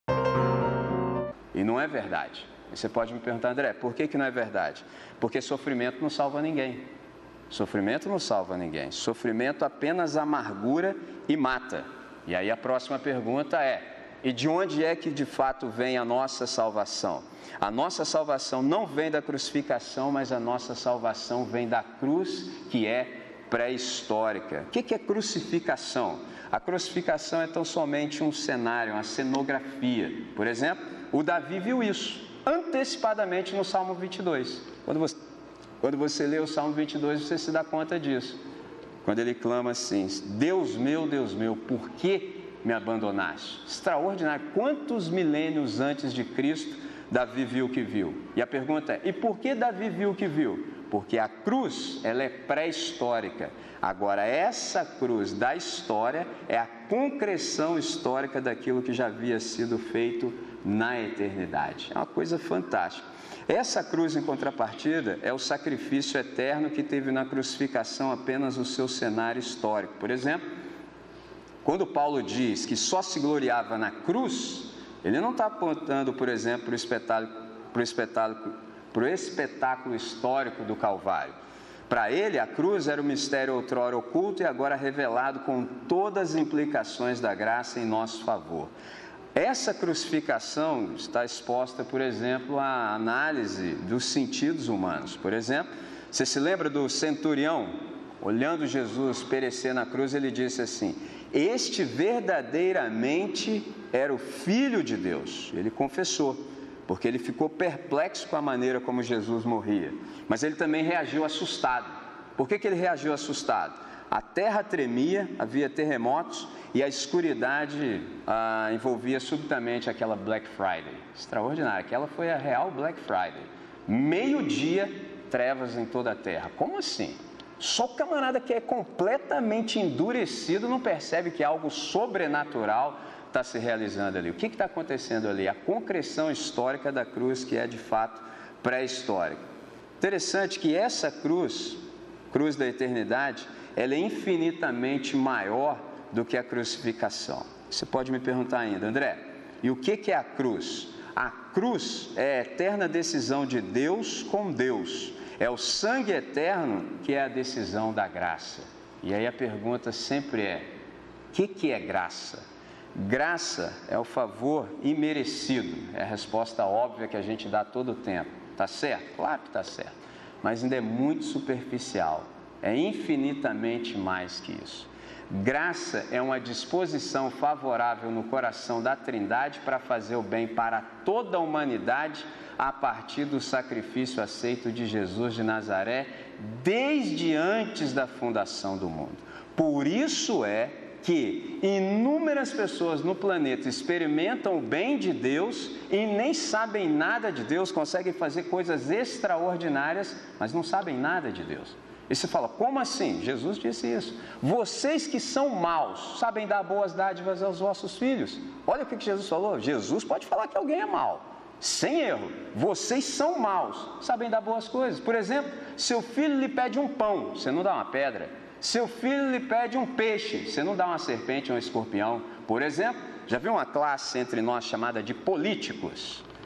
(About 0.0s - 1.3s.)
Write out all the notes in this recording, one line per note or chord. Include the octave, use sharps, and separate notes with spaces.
C2 C5
A#4
C5
C3 F#3 A#3
C2 A#4
C3 F#3 A#3
D5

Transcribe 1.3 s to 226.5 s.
E não é verdade. Você pode me perguntar, André, por que, que não é verdade? Porque sofrimento não salva ninguém. Sofrimento não salva ninguém. Sofrimento apenas amargura e mata. E aí a próxima pergunta é: e de onde é que de fato vem a nossa salvação? A nossa salvação não vem da crucificação, mas a nossa salvação vem da cruz que é pré-histórica. O que é crucificação? A crucificação é tão somente um cenário, uma cenografia. Por exemplo, o Davi viu isso antecipadamente no Salmo 22. Quando você, quando você lê o Salmo 22, você se dá conta disso. Quando ele clama assim: Deus meu, Deus meu, por que me abandonaste? Extraordinário. Quantos milênios antes de Cristo Davi viu o que viu? E a pergunta é: e por que Davi viu o que viu? Porque a cruz ela é pré-histórica. Agora essa cruz da história é a concreção histórica daquilo que já havia sido feito na eternidade. É uma coisa fantástica. Essa cruz, em contrapartida, é o sacrifício eterno que teve na crucificação apenas o seu cenário histórico. Por exemplo, quando Paulo diz que só se gloriava na cruz, ele não está apontando, por exemplo, para o espetáculo, para o espetáculo, para o espetáculo histórico do Calvário. Para ele, a cruz era o mistério outrora oculto e agora revelado com todas as implicações da graça em nosso favor. Essa crucificação está exposta, por exemplo, à análise dos sentidos humanos. Por exemplo, você se lembra do centurião, olhando Jesus perecer na cruz, ele disse assim: Este verdadeiramente era o Filho de Deus. Ele confessou, porque ele ficou perplexo com a maneira como Jesus morria. Mas ele também reagiu assustado. Por que, que ele reagiu assustado? A terra tremia, havia terremotos e a escuridade ah, envolvia subitamente aquela Black Friday. Extraordinária, aquela foi a real Black Friday. Meio-dia, trevas em toda a terra. Como assim? Só o camarada que é completamente endurecido não percebe que algo sobrenatural está se realizando ali. O que está acontecendo ali? A concreção histórica da cruz, que é de fato pré-histórica. Interessante que essa cruz, cruz da eternidade, ela é infinitamente maior do que a crucificação. Você pode me perguntar ainda, André, e o que é a cruz? A cruz é a eterna decisão de Deus com Deus. É o sangue eterno que é a decisão da graça. E aí a pergunta sempre é: o que, que é graça? Graça é o favor imerecido. É a resposta óbvia que a gente dá todo o tempo. Tá certo? Claro que tá certo. Mas ainda é muito superficial é infinitamente mais que isso. Graça é uma disposição favorável no coração da Trindade para fazer o bem para toda a humanidade a partir do sacrifício aceito de Jesus de Nazaré desde antes da fundação do mundo. Por isso é que inúmeras pessoas no planeta experimentam o bem de Deus e nem sabem nada de Deus, conseguem fazer coisas extraordinárias, mas não sabem nada de Deus. E você fala, como assim? Jesus disse isso. Vocês que são maus, sabem dar boas dádivas aos vossos filhos. Olha o que Jesus falou. Jesus pode falar que alguém é mau, sem erro. Vocês são maus, sabem dar boas coisas. Por exemplo, seu filho lhe pede um pão, você não dá uma pedra. Seu filho lhe pede um peixe, você não dá uma serpente ou um escorpião. Por exemplo, já viu uma classe entre nós chamada de políticos?